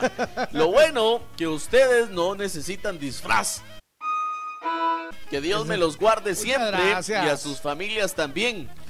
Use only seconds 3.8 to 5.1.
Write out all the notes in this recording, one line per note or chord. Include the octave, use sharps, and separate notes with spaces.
D#6
E4 B4